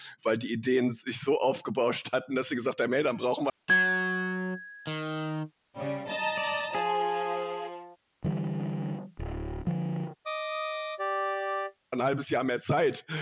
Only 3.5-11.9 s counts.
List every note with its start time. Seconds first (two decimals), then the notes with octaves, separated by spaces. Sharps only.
3.70 F#3 G#6
4.87 D#3
5.75 C#3 G3
6.07 D#5 A5 A#5
6.37 D5
6.75 F3 G#4
8.24 D3 E3 G3
9.19 D1
9.67 D3 F3
10.26 D#5 D6 D#6
10.99 G4 D5